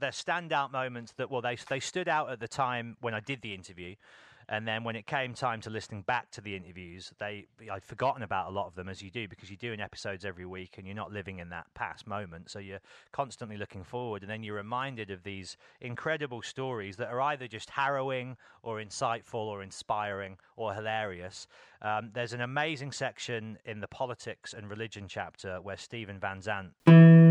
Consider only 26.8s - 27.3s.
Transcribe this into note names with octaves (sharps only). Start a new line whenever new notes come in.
E3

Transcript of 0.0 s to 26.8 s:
they're standout moments that well they they stood out at the time when I did the interview, and then when it came time to listening back to the interviews, they I'd forgotten about a lot of them as you do because you're doing episodes every week and you're not living in that past moment, so you're constantly looking forward, and then you're reminded of these incredible stories that are either just harrowing or insightful or inspiring or hilarious. Um, there's an amazing section in the politics and religion chapter where Steven Van Zandt